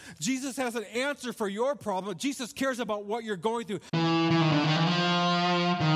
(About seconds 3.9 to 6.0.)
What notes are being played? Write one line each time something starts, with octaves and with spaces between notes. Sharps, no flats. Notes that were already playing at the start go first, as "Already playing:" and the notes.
E3
E3
D#3
D3
D#3
E3
F3
D#3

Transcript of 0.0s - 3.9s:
Jesus has an answer for your problem. Jesus cares about what you're going through.